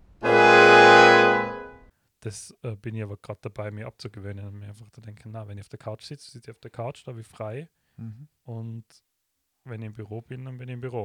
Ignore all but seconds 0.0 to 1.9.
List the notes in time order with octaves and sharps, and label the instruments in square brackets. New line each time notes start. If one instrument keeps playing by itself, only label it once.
[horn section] A#2 G#3 C4 G#4 B4 G#5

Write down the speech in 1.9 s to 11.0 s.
Das äh, bin ich aber gerade dabei, mir abzugewöhnen und mir einfach zu denken, na, wenn ich auf der Couch sitze, sitze ich auf der Couch, da habe ich frei. Mhm. Und wenn ich im Büro bin, dann bin ich im Büro.